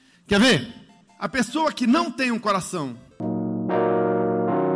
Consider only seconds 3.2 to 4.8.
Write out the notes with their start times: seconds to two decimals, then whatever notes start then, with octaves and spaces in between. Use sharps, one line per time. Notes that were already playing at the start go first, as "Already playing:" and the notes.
Already playing: A#2 F#3 A#3 D#4
3.68 A#2 F#3 A#3 D#4
4.48 D#3 F#3 C#4 F4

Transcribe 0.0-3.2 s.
Quer ver? A pessoa que não tem um coração